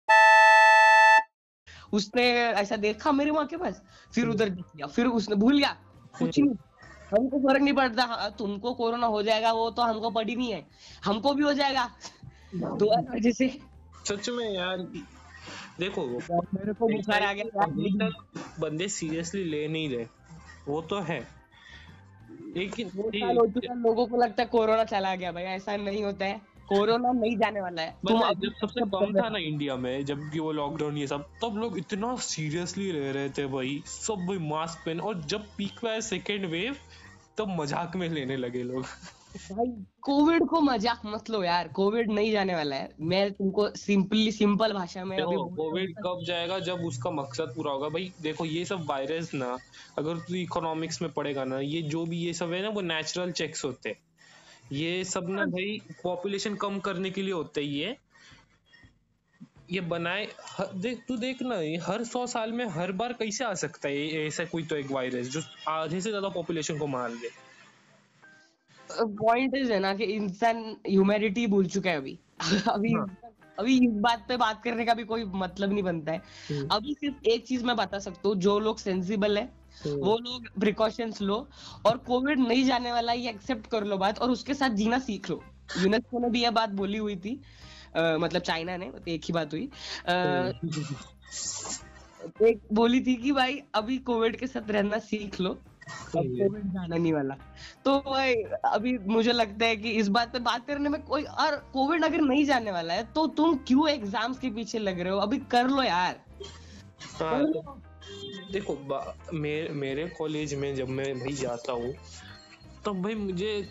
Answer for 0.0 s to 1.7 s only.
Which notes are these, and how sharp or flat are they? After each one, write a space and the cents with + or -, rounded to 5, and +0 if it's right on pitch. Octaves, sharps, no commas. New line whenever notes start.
E5 -20 A5 +0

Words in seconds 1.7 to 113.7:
उसने ऐसा देखा मेरी माँ के पास फिर उधर देख फिर उसने भूल गया। कुछ नहीं हमको फ़र्क नहीं पड़ता हाँ, तुमको कोरोना हो जाएगा वो तो हमको पड़ी नहीं है हमको भी हो जाएगा। दो वजह से सच में यार देखो मेरे को बुखार आ गया अभी तक बंदे सीरियसली ले नहीं रहे वो तो है। लेकिन लोगों को लगता है कोरोना चला गया भाई ऐसा नहीं होता है। कोरोना नहीं जाने वाला है। तुम जब सबसे कम था ना इंडिया में जब कि वो लॉकडाउन ये सब तब लोग इतना सीरियसली रह रहे थे भाई सब भाई मास्क पहन और जब पीक पे आया सेकेंड वेव तब मज़ाक में लेने लगे लोग। भाई कोविड को मज़ाक मत लो यार कोविड नहीं जाने वाला है। मैं तुमको सिंपली सिंपल भाषा में अभी कोविड कब जाएगा जब उसका मकसद पूरा होगा? भाई देखो ये सब वायरस ना अगर तू इकोनॉमिक्स में पढ़ेगा ना ये जो भी ये सब है ना वो नेचुरल चेक्स होते हैं। ये सब ना भाई पॉपुलेशन कम करने के लिए होते हैं ये। ये बनाए ह- देख तू देख ना ये हर सौ साल में हर बार कैसे आ सकता है? ऐसा कोई तो एक वायरस जो आधे से ज़्यादा पॉपुलेशन को मार दे। पॉइंट इज़ है ना कि इंसान ह्यूमैनिटी भूल चुका है अभी अभी हाँ। अभी इस बात पे बात करने का भी कोई मतलब नहीं बनता है हम्म। अभी सिर्फ़ एक चीज़ मैं बता सकता हूँ जो लोग सेंसिबल है हम्म। वो लोग प्रिकॉशंस लो और कोविड नहीं जाने वाला ये एक्सेप्ट कर लो बात और उसके साथ जीना सीख लो यूनेस्को ने भी यह बात बोली हुई थी अ, मतलब चाइना ने एक ही बात हुई अ, एक बोली थी कि भाई अभी कोविड के साथ रहना सीख लो हम्म। जाने नहीं वाला। तो भाई अभी मुझे लगता है कि इस बात पे बात करने में कोई और कोविड अगर नहीं जाने वाला है तो तुम क्यों एग्ज़ाम्स के पीछे लग रहे हो? अभी कर लो यार। हाँ तो देखो मे, मेरे कॉलेज में जब मैं भाई जाता हूँ तब भाई मुझे